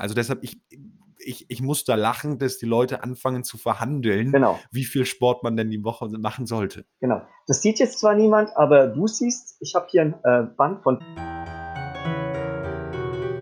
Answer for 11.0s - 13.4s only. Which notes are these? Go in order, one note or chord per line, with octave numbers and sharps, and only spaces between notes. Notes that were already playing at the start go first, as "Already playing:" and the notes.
Already playing: E3 A#5
E2 G5
E2 G5
C#3 F#5
C#5
E3 B4
E2 A#4
E2 G4
B2 F#4
F#4
G4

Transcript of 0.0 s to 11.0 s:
Also deshalb, ich, ich, ich muss da lachen, dass die Leute anfangen zu verhandeln, genau. wie viel Sport man denn die Woche machen sollte. Genau. Das sieht jetzt zwar niemand, aber du siehst, ich habe hier ein äh, Band von